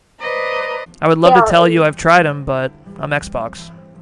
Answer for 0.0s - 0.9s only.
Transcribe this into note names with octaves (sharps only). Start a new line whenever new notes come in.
B4 C5 D5 D#5 A#5